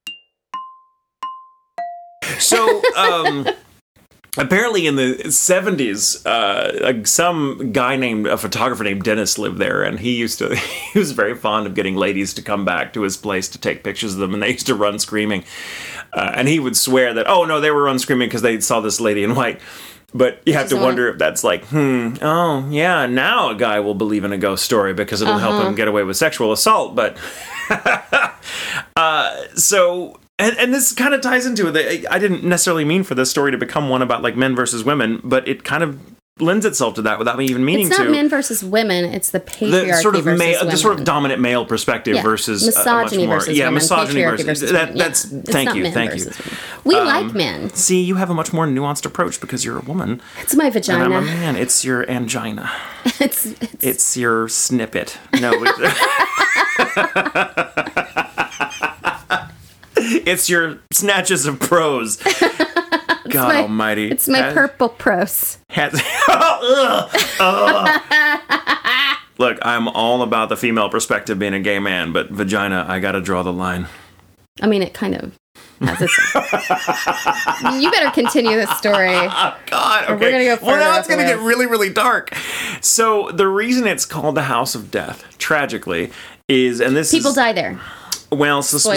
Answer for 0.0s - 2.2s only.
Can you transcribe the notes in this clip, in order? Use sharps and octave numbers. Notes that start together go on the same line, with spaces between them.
F7
C6
C6
F5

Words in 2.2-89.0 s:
So, um, apparently, in the '70s, uh, some guy named a photographer named Dennis lived there, and he used to. He was very fond of getting ladies to come back to his place to take pictures of them, and they used to run screaming. Uh, and he would swear that, oh no, they were run screaming because they saw this lady in white. But you have to wonder if that's like, hmm, oh yeah, now a guy will believe in a ghost story because it'll help him get away with sexual assault. But so and, and this kind of ties into it. I I didn't necessarily mean for this story to become one about like men versus women, but it kind of lends itself to that without me even meaning It's not to. men versus women. It's the patriarchy the sort of versus male, women. the sort of dominant male perspective Yeah. versus uh, misogyny much more, versus yeah, women, misogyny versus, versus that. women. Yeah. That's It's thank you, thank you. women. We like men. See, you have a much more nuanced approach because you're a woman It's my and I'm a man. It's your angina. it's, it's It's your snippet. No. it's your snatches of prose. God my- Almighty! it's my Has- purple pros. has- Ugh. Oh, ugh. Look, I'm all about the female perspective being a gay man, but vagina, I gotta draw the line. I mean, it kind of has its. you better continue this story. Oh, God, okay. we're gonna go well, now it's gonna get really, really dark. So the reason it's called the House of Death, tragically, is and this People is, die there. Well, so Spoiler.